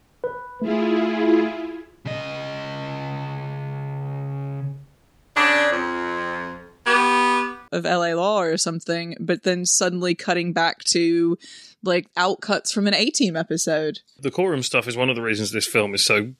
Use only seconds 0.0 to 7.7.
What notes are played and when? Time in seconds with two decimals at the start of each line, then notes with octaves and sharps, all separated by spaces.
0.24 B4
0.62 A3 E4 F4 G#4
2.05 C#3 D#5
5.36 C#3 D4
5.71 F2
6.86 B3 G4